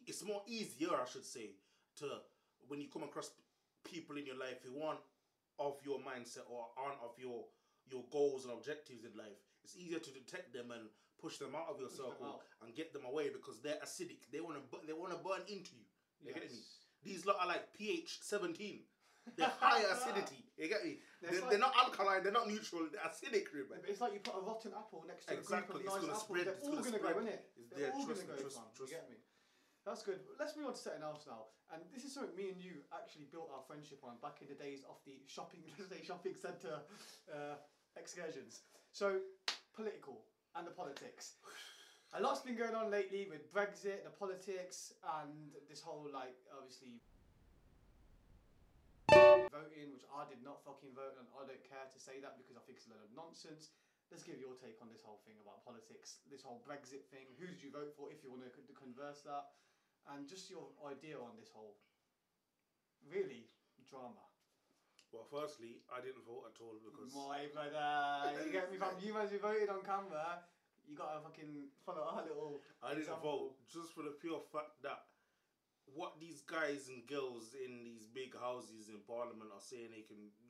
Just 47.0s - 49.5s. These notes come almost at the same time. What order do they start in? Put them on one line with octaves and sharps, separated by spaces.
A5 D5 F#4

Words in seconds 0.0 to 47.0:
It's more easier, I should say, to when you come across people in your life who aren't of your mindset or aren't of your your goals and objectives in life. It's easier to detect them and push them out of your them circle and get them away because they're acidic. They want to they want to burn into you. You get me? These lot are like pH seventeen. They're high acidity. You get me? It's They're, like- they're not alkaline. They're not neutral. They're acidic, really, man. It's like you put a rotten apple next to Exactly, a it's group of gonna nice apples. it's They're all gonna going to go, spread. innit? It's They're there, all going to go, trust- fam. trust You me. get me? That's good. Let's move on to something else now. And this is something me and you actually built our friendship on back in the days of the shopping, shopping centre uh, excursions. So, political and the politics. A lot's been going on lately with Brexit, the politics, and this whole like obviously